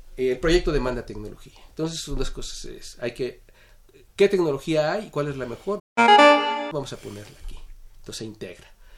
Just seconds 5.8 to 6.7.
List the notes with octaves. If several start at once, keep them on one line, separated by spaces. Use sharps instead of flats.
A#3
G#4
D4